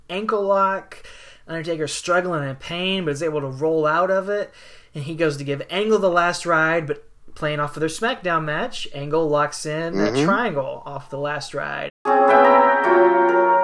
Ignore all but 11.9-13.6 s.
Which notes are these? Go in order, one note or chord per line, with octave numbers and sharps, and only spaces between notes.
C4 C#4 G#4
B3 E5 G5
A#5
F#3 F4 G5
A#4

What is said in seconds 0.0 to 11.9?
ankle lock. Undertaker's struggling in pain, but is able to roll out of it. And he goes to give Angle the last ride, but playing off of their SmackDown match, Angle locks in that triangle off the last ride,